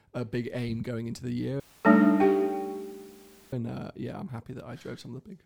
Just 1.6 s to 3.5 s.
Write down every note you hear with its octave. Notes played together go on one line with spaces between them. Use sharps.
G3 A3 D4 D#4 A4
G4 G5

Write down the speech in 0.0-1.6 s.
a big aim going into the year.